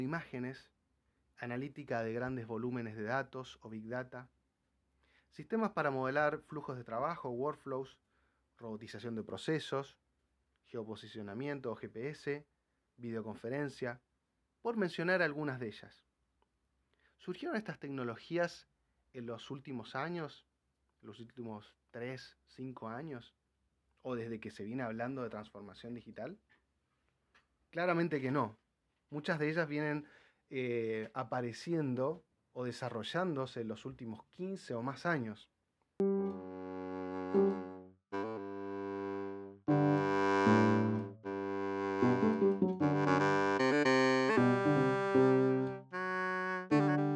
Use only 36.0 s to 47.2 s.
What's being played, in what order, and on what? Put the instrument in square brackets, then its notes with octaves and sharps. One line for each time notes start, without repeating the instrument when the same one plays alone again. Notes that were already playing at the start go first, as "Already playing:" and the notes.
Already playing: [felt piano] G3
[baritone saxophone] F#2
[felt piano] G3
[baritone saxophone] G2
A2
G2
[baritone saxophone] G2 [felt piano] D3
[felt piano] A2
[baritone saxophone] G2
[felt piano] B2
A3
G3
F#3
[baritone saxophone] F#2 [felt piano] D3
[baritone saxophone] G2
F#2
G2
C3
D3
C3
A3
[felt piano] B2 [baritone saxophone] G3
[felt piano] D3
C3
C3
[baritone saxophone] F#3
[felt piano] D3 [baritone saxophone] A3
[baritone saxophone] G3
F#3
G3